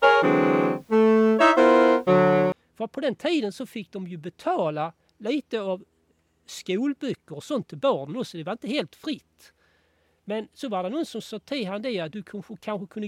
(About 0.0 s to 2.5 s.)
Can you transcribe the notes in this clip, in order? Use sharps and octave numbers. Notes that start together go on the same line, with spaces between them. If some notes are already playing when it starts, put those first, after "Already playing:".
G#4 A#4 C#5
D3 E3 F#3 G#3 C4 D4
A3
D#4 E4 C#5 D#5 E5
B3 E4 F4 A#4 C5
D3 F#3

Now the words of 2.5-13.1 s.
För på den tiden så fick de ju betala lite av skolböcker och sånt till barnen också. Det var inte helt fritt. Men så var det någon som sa till han det att du kanske, kanske kunde